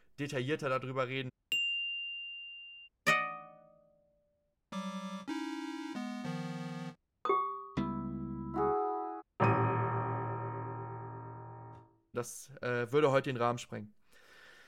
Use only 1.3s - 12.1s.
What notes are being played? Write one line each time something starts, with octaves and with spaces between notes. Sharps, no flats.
F7
D5 D#5 F#5
F#3 G3 D6
C#4 D#4 E4
G#3 B3
D#3 F3 B3
G4 D#6
C#2 G3 B3 E4
E4 F#4 G#4
D#1 A1 D#7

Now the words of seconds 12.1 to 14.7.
Das äh, würde heute den Rahmen sprengen.